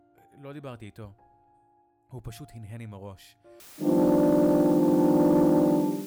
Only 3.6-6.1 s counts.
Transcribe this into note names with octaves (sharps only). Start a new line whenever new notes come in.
D#3 F3 G3 B3 D4